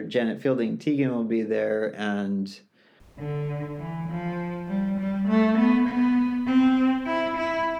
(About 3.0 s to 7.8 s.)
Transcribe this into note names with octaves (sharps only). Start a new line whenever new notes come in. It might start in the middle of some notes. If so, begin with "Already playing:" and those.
D3
E3
F3
G3
G3
A3
B3
B3
C4
E4
E4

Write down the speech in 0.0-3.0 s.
Janet Fielding Tegan will be there, and